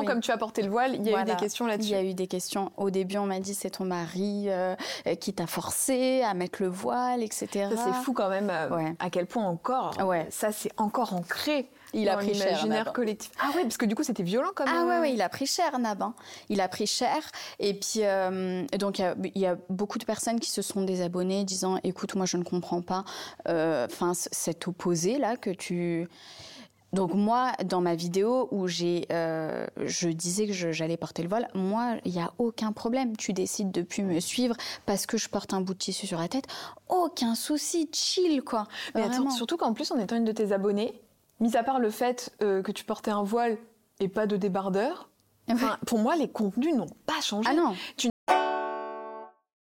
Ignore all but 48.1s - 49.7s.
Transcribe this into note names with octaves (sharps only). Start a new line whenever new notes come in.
A3 D4 F#4 F#5